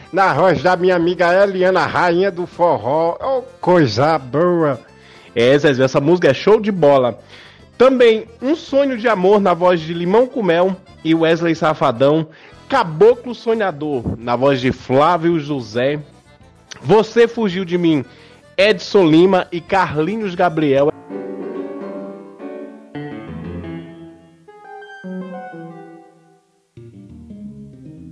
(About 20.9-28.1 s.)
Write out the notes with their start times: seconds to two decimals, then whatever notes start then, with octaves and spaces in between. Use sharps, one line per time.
20.91 A1
21.09 D3 G3 B3 C#4 F#4 G4
21.40 F#3 A3 A#3 D4 G4
21.55 C#4 D4 G4 C#5
21.79 G2 E3 G3 D5 C6
22.39 A3 C#4 D4 F#4 D5
22.95 D3
23.11 A2
23.28 E2
23.44 F2
23.64 E3
24.48 G#4
24.64 G5
24.82 G6
25.04 F#3
25.21 C5
25.34 F#5
25.53 E3
25.70 G4
26.77 A#2
26.93 G2
27.09 D#2
27.30 G#3
27.43 C#2
27.73 C3
27.85 D#3
27.98 E2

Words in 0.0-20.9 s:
Na voz da minha amiga Eliana, rainha do forró. Ô, coisa boa. É, Zezinho, essa música é show de bola. Também Um Sonho de Amor na voz de Limão com Mel e Wesley Safadão. Caboclo Sonhador na voz de Flávio José. Você Fugiu de Mim, Edson Lima e Carlinhos Gabriel.